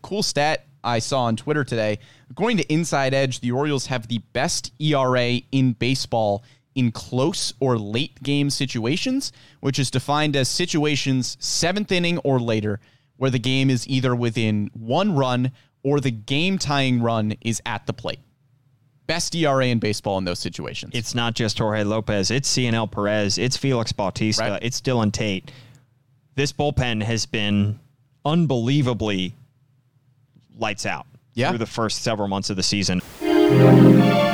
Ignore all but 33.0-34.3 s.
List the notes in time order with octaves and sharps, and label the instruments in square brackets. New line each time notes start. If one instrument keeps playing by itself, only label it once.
[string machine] D#4 F4 G#4 G6
C3 F3 G3 G#3 C4 D#4
D5 F5 A5 C#6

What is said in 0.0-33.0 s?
Cool stat I saw on Twitter today. According to Inside Edge, the Orioles have the best ERA in baseball in close or late game situations, which is defined as situations seventh inning or later, where the game is either within one run or the game tying run is at the plate. Best ERA in baseball in those situations. It's not just Jorge Lopez. It's Cionel Perez. It's Felix Bautista. Right. It's Dylan Tate. This bullpen has been unbelievably lights out Yeah. through the first several months of the season.